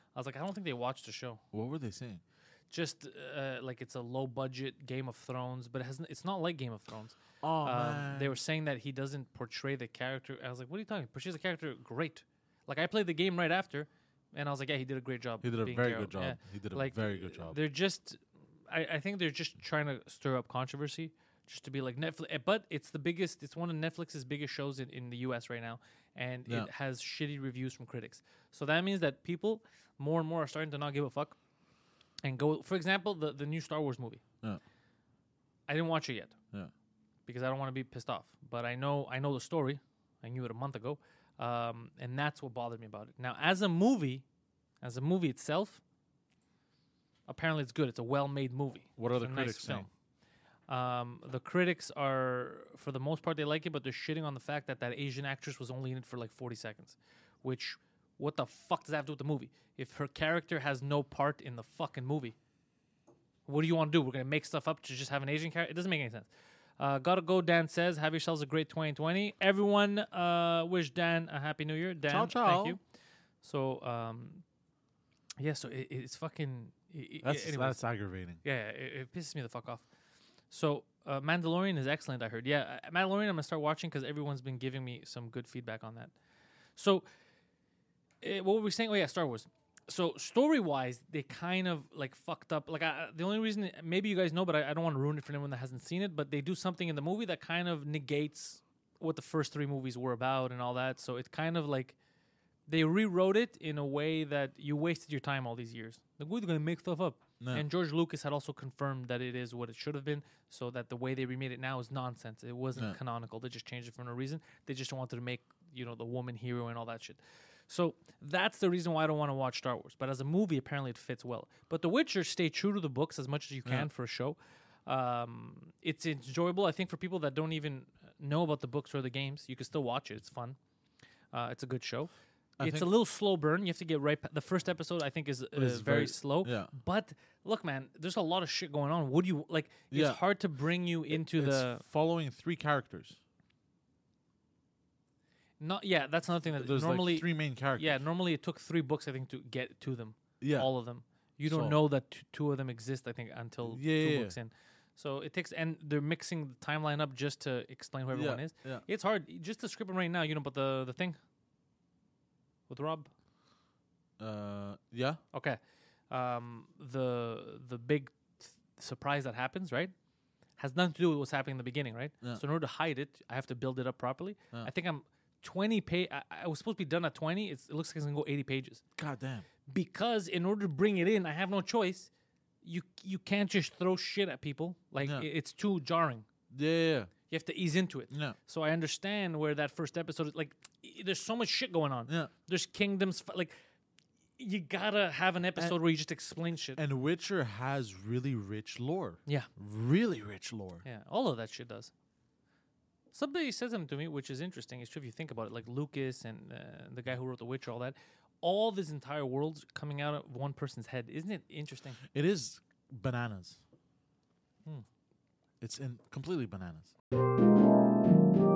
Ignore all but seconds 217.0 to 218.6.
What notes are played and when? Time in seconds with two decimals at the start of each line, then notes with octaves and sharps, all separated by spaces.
217.12 B2 G4 A#4 C5
217.38 G#3 B3 D#4 F4
217.56 A#3 C#4 D#4 E4 A4
218.04 D#3 F#3 A#3
218.34 D#4 G4